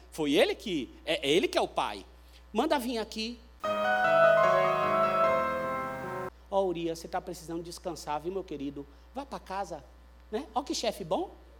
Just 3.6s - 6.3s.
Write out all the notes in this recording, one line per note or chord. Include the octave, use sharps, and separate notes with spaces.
G#2 D#5 D#6
F#5 F#6
F#6
D#3 E5 E6
D#5 D#6
C6
F#3 C#5 C#6
D#5 D#6
G#2 E5 E6
E5 E6
E2 C5 C6
C3
F#3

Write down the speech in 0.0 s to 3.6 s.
Foi ele que, é, ele que é o pai. Manda vir aqui,